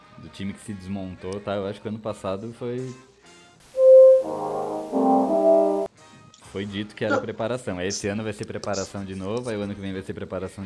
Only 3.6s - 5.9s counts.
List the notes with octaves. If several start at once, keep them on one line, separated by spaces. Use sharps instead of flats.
C5
D#2 G#2
F2 A#2 G3 A3 A#3 C4
G3 D#4 E5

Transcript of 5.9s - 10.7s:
foi dito que era preparação. Esse ano vai ser preparação de novo, aí o ano que vem vai ser preparação